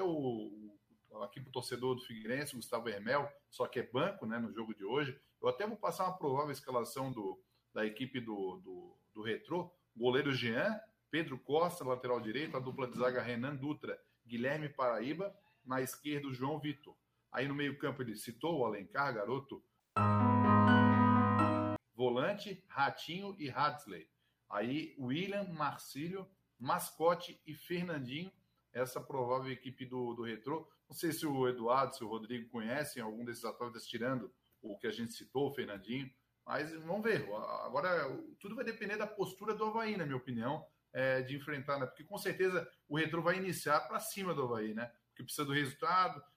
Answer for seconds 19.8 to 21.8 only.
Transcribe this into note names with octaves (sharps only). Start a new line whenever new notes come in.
G#2 E6
B3
G#2
B3 F#6
B3
B3
D#4 E6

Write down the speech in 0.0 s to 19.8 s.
o, o aqui para o torcedor do Figueirense, Gustavo Hermel, só que é banco, né? No jogo de hoje. Eu até vou passar uma provável escalação do, da equipe do, do, do Retrô. Goleiro Jean, Pedro Costa, lateral direito, a dupla de zaga Renan Dutra, Guilherme Paraíba, na esquerda o João Vitor. Aí no meio-campo ele citou o Alencar, garoto,